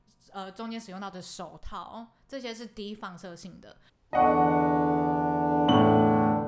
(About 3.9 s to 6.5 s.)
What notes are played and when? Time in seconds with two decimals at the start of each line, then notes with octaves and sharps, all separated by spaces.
4.13 E2 D3 D4 D#5 F#5 C#6
5.68 A2 F#7